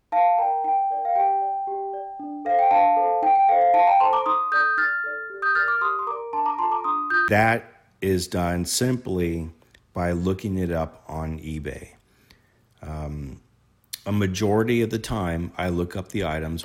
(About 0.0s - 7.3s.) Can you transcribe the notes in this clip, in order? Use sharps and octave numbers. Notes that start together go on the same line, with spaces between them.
D#4 F5 A5
A#4 D5 G5 A#5
D#4 G5
A#4 D5
F5
G4 G5
D5
G4
D5
D4
A4 C5 F5
G5
D4 F5 A5
A4 C5
D#4 G5
G5
A4 C5 F5
F5
D#4 F5 A5
G5 A#5
A4 C5 A5 C6
A#5 D6
D#4 C6 D#6
A4 D5 D#6 G6
D#4 F6 A6
A4 D5
G4
D#6 G6
A#4 D5 F6 A6
D6 F6
G4 C6 D#6
C6
A#4 D5 A#5 D6
D4 A5 C6
A#5 D6
F4 A4 A5 C6
A#5 D6
D4 C6 D#6
F4 D#6 G6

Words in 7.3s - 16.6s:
that is done simply by looking it up on eBay. Um, a majority of the time, I look up the items